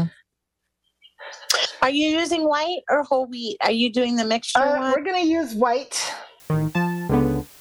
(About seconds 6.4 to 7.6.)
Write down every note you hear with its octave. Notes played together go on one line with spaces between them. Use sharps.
A1 D#3
F3 A5
C#2 D3 B3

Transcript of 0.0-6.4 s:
Are you using white or whole wheat? Are you doing the mixture Uh, we're going to use white.